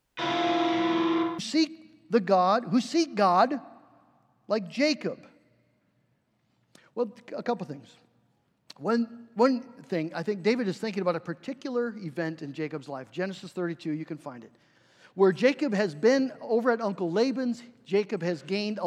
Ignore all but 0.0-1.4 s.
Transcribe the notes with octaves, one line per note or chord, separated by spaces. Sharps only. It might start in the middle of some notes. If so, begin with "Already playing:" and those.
E4 F4 B4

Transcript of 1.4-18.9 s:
seek the God, who seek God like Jacob? Well, a couple things. One, one thing, I think David is thinking about a particular event in Jacob's life. Genesis 32, you can find it. Where Jacob has been over at Uncle Laban's, Jacob has gained a